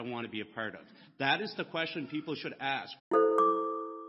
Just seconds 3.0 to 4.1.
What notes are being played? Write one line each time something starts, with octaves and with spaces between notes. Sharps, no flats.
E4 A4 C5
D6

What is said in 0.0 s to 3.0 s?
want to be a part of. That is the question people should ask